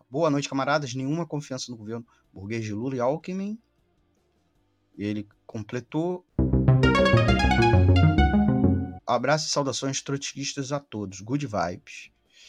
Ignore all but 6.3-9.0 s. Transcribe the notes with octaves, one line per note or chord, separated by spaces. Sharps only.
C2
C2
C3
C2 A#4
C#5
C2
C#5
A#2 D#5
C2 F5
C2 G#5
F#5
A#2 G#5
F#2
F#2
F5
D#3
C#2 F#5
G#3
C3
F#2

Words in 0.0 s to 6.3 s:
Boa noite, camaradas. Nenhuma confiança no governo burguês de Lula e Alckmin. Ele completou.